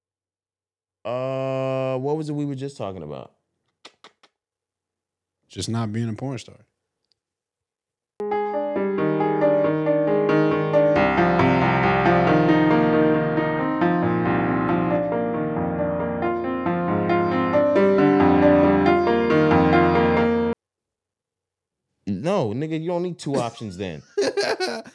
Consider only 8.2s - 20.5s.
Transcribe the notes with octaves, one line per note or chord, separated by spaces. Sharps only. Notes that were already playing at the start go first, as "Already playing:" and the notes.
Already playing: G#3
G#4
D4
G3
D#3
G#4
D4
D#3
D4
G#3
D#3
D#3
D4
C2
F3
C3
C2
C2
F3
D#3
D#4
A#3
D#3
D#3
D#4
C4
F3
A#2
C2
C4
F3
D4
A#3
D#3
F2
D4
A#3
F4
C4
F3
G#2
F4
C4
D4
G3
D3
F2
D4
G3
F4
A#3
D#3
F2
F4
A#3
A#3